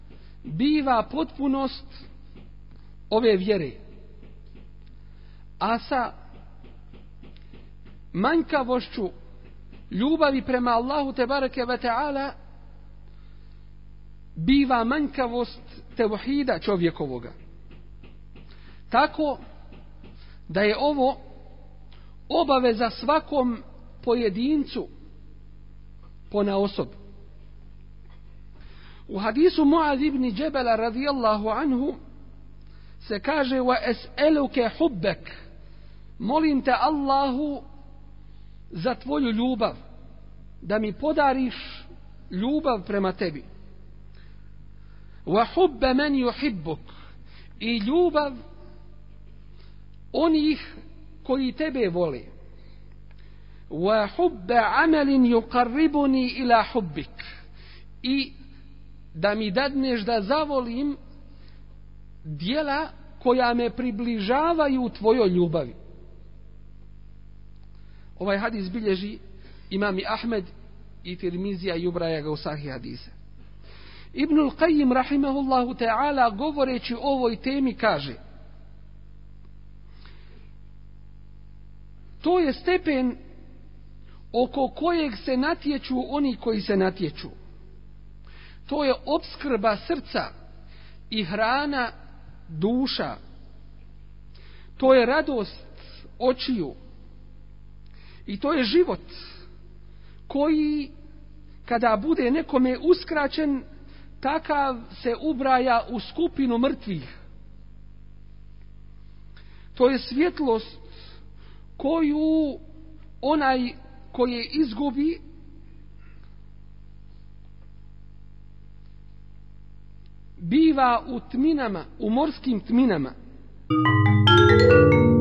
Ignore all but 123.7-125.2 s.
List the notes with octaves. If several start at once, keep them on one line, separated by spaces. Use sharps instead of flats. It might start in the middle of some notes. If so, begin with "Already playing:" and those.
Already playing: B2 D#4
G#2
G#3
F2 F4
G#4
G#3 A#4
B4
D3 D4
A#3